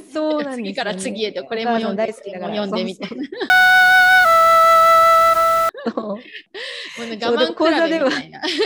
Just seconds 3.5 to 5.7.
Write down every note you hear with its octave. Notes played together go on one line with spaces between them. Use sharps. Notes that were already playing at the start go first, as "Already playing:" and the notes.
Already playing: F#5
E5
E5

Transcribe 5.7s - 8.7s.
そう もうね我慢比べみたいな。